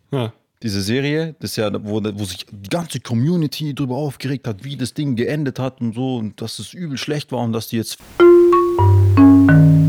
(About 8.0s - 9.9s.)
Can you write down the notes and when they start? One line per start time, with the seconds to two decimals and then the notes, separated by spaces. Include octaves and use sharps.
8.20 F4
8.53 C#6
8.79 G2
9.17 C#4
9.49 D#3